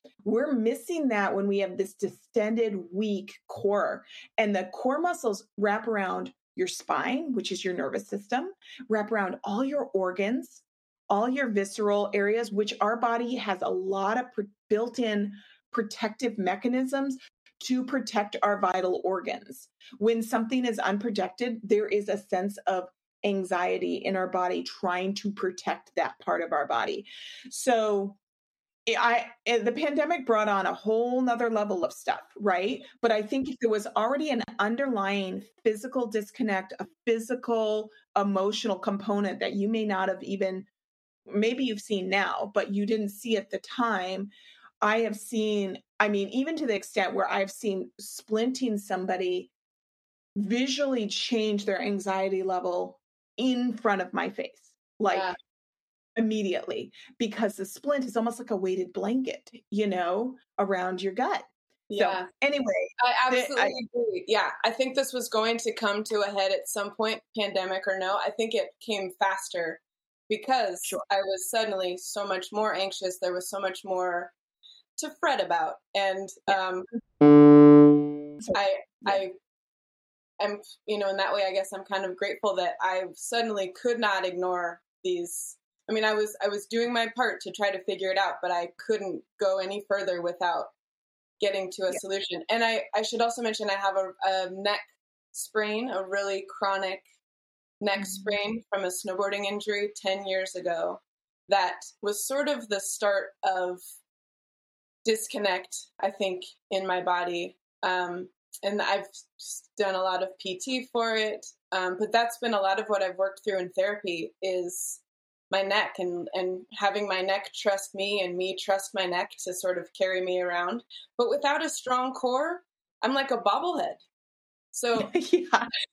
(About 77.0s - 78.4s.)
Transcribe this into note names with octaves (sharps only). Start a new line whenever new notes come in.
D3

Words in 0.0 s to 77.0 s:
we're missing that when we have this distended, weak core. And the core muscles wrap around your spine, which is your nervous system, wrap around all your organs, all your visceral areas, which our body has a lot of pre- built in protective mechanisms to protect our vital organs. When something is unprotected, there is a sense of anxiety in our body trying to protect that part of our body. So, I eh, the pandemic brought on a whole nother level of stuff, right? But I think if there was already an underlying physical disconnect, a physical emotional component that you may not have even maybe you've seen now, but you didn't see at the time. I have seen, I mean, even to the extent where I've seen splinting somebody visually change their anxiety level in front of my face. Like yeah. Immediately because the splint is almost like a weighted blanket, you know, around your gut. Yeah. So anyway, I absolutely I, agree. Yeah, I think this was going to come to a head at some point, pandemic or no. I think it came faster because sure. I was suddenly so much more anxious. There was so much more to fret about, and um,